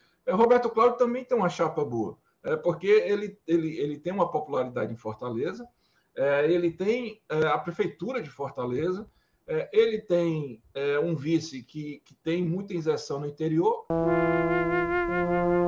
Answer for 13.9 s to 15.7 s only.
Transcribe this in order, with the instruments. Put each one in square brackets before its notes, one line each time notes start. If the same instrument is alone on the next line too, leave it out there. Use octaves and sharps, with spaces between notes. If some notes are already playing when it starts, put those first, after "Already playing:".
Already playing: [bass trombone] E3
[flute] F4
[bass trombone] F3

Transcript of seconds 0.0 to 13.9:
É, Roberto Cláudio também tem uma chapa boa, é, porque ele, ele, ele tem uma popularidade em Fortaleza, é, ele tem é, a prefeitura de Fortaleza, é, ele tem é, um vice que, que tem muita inserção no interior.